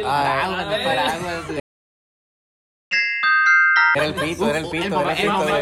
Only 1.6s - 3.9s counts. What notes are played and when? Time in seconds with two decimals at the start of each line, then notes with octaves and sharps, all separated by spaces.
2.91 G#6 A#6 C7 E7 F7
3.23 D#6 G6
3.46 F6 G6 C7
3.76 A#5 E6 F6 A#6 B6 G7